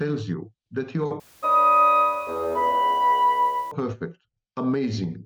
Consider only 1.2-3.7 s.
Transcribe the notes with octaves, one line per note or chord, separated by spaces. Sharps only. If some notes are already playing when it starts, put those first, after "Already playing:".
G2 D4 C#5 B5 D#6
E2
C#2 B5